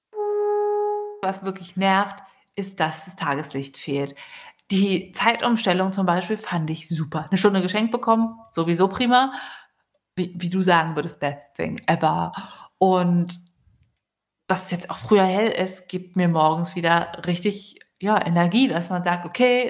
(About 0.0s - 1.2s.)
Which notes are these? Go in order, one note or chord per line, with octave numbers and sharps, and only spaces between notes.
G#4